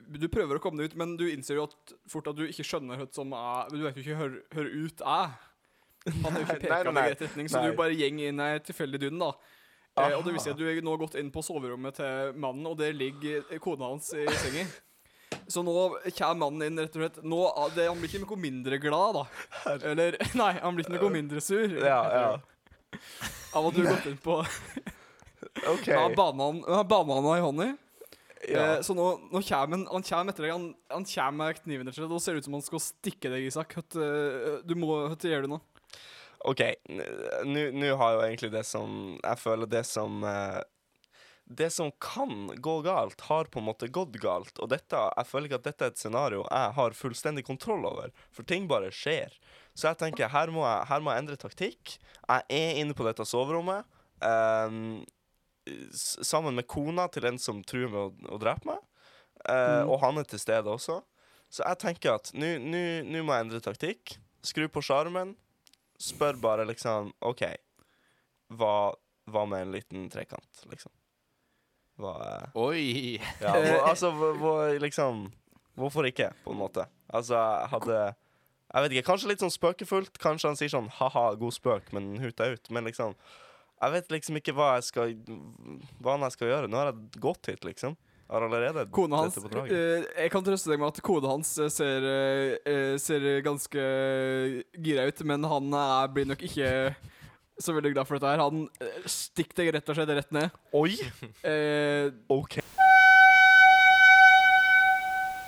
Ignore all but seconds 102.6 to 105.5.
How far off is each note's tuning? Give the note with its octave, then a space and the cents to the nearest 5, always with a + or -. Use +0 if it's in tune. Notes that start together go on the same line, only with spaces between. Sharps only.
F#5 +40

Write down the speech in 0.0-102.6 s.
du prøver å komme deg ut, men du innser jo at, fort at du ikke skjønner hva som er Du vet jo ikke hør, hør ut er. Han har jo ikke peka deg i rett retning, så Nei. du bare gjeng inn ei tilfeldig dun, da. Eh, og det vil viser at du er nå gått inn på soverommet til mannen, og der ligger kona hans i senga. Så nå kommer mannen inn, rett og slett. Nå, det, han blir ikke noe mindre glad, da. Eller Nei, han blir ikke noe mindre sur. Ja, ja. Av at du har gått inn på OK. ja, banan, ja, banana i hånda. Ja. Eh, så nå, nå kommer han, han kommer etter deg. Han, han kommer med kniven etter deg. og ser ut som han skal stikke deg, Isak. Hva, eh, du må, hva gjør du nå? OK, nå nå har jo egentlig det som Jeg føler det som eh, Det som kan gå galt, har på en måte gått galt. Og dette, jeg føler ikke at dette er et scenario jeg har fullstendig kontroll over. For ting bare skjer. Så jeg tenker, her må jeg, her må jeg endre taktikk. Jeg er inne på dette soverommet. s- sammen med kona til en som truer med å, å drepe meg. Eh, Og han er til stede også. Så jeg tenker at nå må jeg endre taktikk. Skru på sjarmen. Spør bare liksom OK, hva, hva med en liten trekant, liksom? Hva eh, Oi! Ja, hvor, altså, hvor, hvor, liksom Hvorfor ikke, på en måte? Altså, jeg hadde Jeg vet ikke, kanskje litt sånn spøkefullt. Kanskje han sier sånn ha-ha, god spøk, men hut deg ut. Men liksom Jeg vet liksom ikke hva jeg skal Hva jeg skal gjøre. Nå har jeg gått hit, liksom. Jeg har allerede Kona hans eh, Jeg kan trøste deg med at kona hans eh, ser, eh, ser ganske gira ut, men han er, blir nok ikke så veldig glad for dette her. Han stikker deg rett og slett rett ned. Oi! OK.